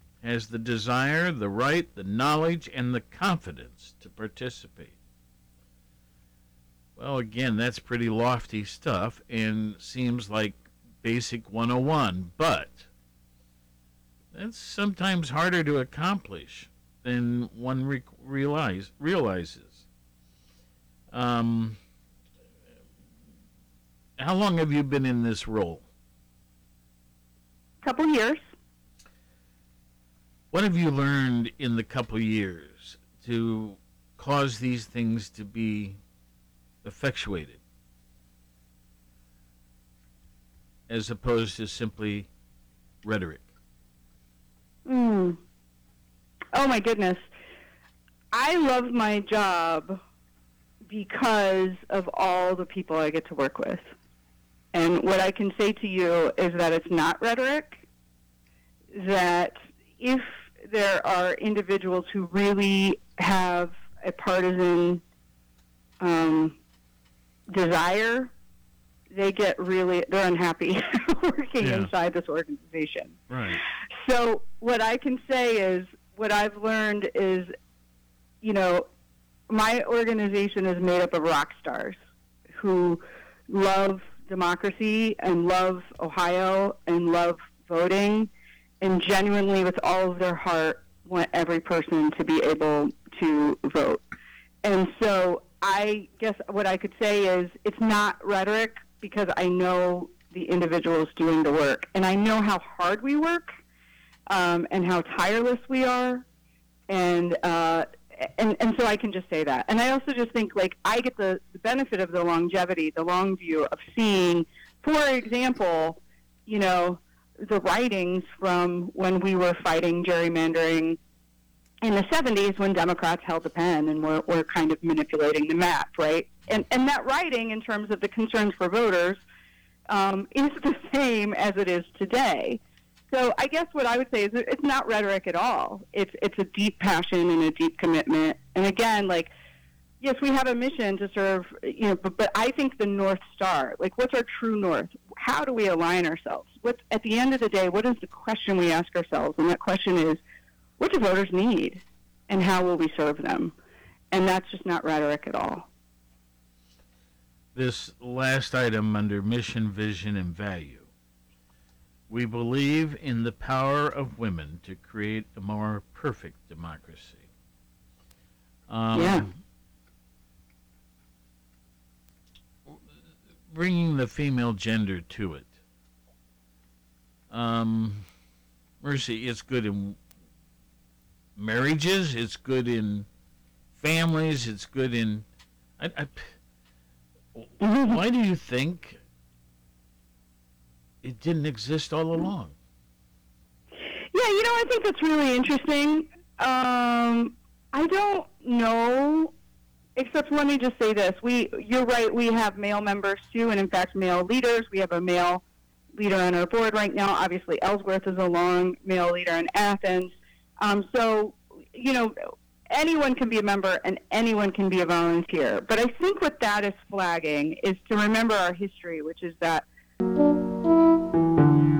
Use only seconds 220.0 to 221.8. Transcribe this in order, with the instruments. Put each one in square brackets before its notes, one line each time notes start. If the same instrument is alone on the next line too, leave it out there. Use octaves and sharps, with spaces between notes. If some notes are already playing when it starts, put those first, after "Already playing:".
Already playing: [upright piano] F#3 A#3
[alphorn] D4
E4
[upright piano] E3
D3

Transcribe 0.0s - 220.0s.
has the desire, the right, the knowledge, and the confidence to participate. Well, again, that's pretty lofty stuff and seems like basic 101, but that's sometimes harder to accomplish than one re- realize, realizes. Um, how long have you been in this role? A couple years. What have you learned in the couple years to cause these things to be effectuated as opposed to simply rhetoric? Mm. Oh my goodness. I love my job because of all the people I get to work with. And what I can say to you is that it's not rhetoric, that if there are individuals who really have a partisan um, desire, they get really they're unhappy working Yeah. inside this organization. Right. So what I can say is what I've learned is, you know, my organization is made up of rock stars who love democracy and love Ohio and love voting and genuinely with all of their heart want every person to be able to vote. And so I guess what I could say is it's not rhetoric because I know the individuals doing the work and I know how hard we work um, and how tireless we are, and uh, and and so I can just say that. And I also just think like I get the, the benefit of the longevity, the long view of seeing, for example, you know, the writings from when we were fighting gerrymandering in the 70s when Democrats held the pen and were, were kind of manipulating the map, right? And, and that writing, in terms of the concerns for voters, um, is the same as it is today. So I guess what I would say is it's not rhetoric at all. It's it's a deep passion and a deep commitment. And again, like yes, we have a mission to serve, you know, but, but I think the north star, like what's our true north? How do we align ourselves? What's at the end of the day, what is the question we ask ourselves? And that question is, what do voters need, and how will we serve them? And that's just not rhetoric at all. This last item under mission, vision, and value. We believe in the power of women to create a more perfect democracy. Um, Yeah. Bringing the female gender to it. Um, Mercy, it's good in marriages, it's good in families, it's good in. I, I, why do you think it didn't exist all along? Yeah, you know, I think that's really interesting. Um, I don't know, except let me just say this: we, you're right, we have male members too, and in fact, male leaders. We have a male leader on our board right now. Obviously, Ellsworth is a long male leader in Athens. Um, so, you know, anyone can be a member and anyone can be a volunteer. But I think what that is flagging is to remember our history, which is that